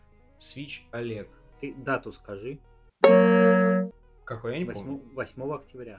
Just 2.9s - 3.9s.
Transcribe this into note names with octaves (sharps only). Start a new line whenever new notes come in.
F#3 A#3 C#5